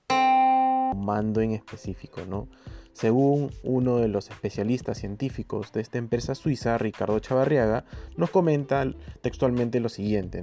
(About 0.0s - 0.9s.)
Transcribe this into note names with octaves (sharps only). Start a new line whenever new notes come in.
C4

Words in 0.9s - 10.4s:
mando en específico, ¿no? Según uno de los especialistas científicos de esta empresa suiza, Ricardo Chavarriaga, nos comenta textualmente lo siguiente,